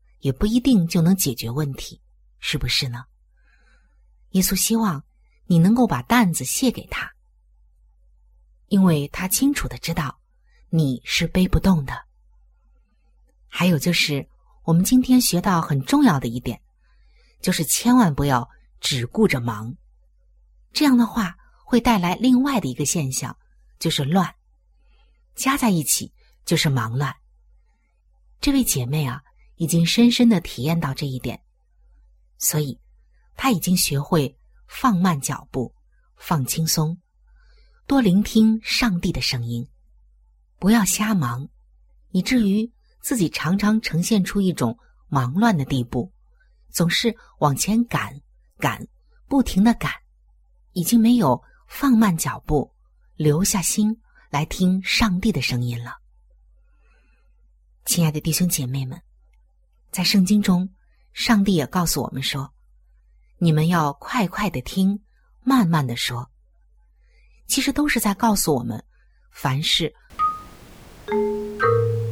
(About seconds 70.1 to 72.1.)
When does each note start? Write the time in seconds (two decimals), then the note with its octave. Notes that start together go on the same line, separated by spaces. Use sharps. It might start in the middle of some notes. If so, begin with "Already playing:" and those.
70.19 D#6
71.08 A3 G#4
71.60 A2 A#4 B4 D#6 E6 G6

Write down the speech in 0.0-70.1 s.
也不一定就能解决问题，是不是呢？”耶稣希望你能够把担子卸给他，因为他清楚的知道你是背不动的。还有就是，我们今天学到很重要的一点，就是千万不要只顾着忙，这样的话会带来另外的一个现象，就是乱，加在一起就是忙乱。这位姐妹啊，已经深深的体验到这一点，所以。她已经学会放慢脚步，放轻松，多聆听上帝的声音，不要瞎忙，以至于自己常常呈现出一种忙乱的地步，总是往前赶赶，不停的赶，已经没有放慢脚步，留下心来听上帝的声音了。亲爱的弟兄姐妹们，在圣经中，上帝也告诉我们说。你们要快快的听，慢慢的说。其实都是在告诉我们，凡事